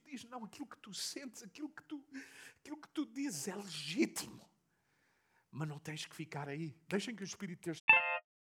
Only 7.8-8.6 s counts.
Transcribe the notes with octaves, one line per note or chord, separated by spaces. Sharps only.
C5 D#5 F5 A5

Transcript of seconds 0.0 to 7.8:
diz: Não, aquilo que tu sentes, aquilo que tu, aquilo que tu dizes é legítimo. Mas não tens que ficar aí. Deixem que o Espírito de Deus